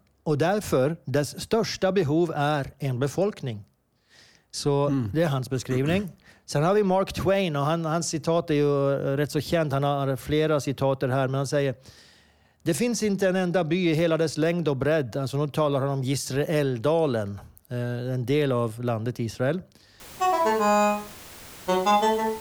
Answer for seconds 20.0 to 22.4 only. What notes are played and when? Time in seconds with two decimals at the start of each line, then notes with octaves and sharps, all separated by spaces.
20.21 F#4
20.33 E4
20.45 A3
20.57 G#3
21.68 F#3
21.86 G#3
22.02 A3
22.18 A3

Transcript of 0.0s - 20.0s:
och därför dess största behov är en befolkning. Så mm. det är hans beskrivning. Sen har vi Mark Twain och han, hans citat är ju rätt så känt. Han har flera citater här, men han säger det finns inte en enda by i hela dess längd och bredd. Alltså nu talar han om Israeldalen, eh, en del av landet Israel.